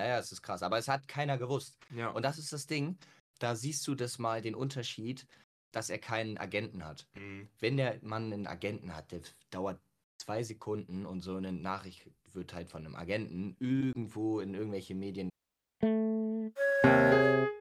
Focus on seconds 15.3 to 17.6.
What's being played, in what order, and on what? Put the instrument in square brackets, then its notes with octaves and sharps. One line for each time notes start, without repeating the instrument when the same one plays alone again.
[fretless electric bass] A3
[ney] C#5
[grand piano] D#2 [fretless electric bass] C3
[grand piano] G#4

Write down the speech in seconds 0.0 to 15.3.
Ja, ja, es ist krass. Aber es hat keiner gewusst. Ja. Und das ist das Ding. Da siehst du das mal den Unterschied, dass er keinen Agenten hat. Mhm. Wenn der Mann einen Agenten hat, der dauert zwei Sekunden und so eine Nachricht wird halt von einem Agenten irgendwo in irgendwelche Medien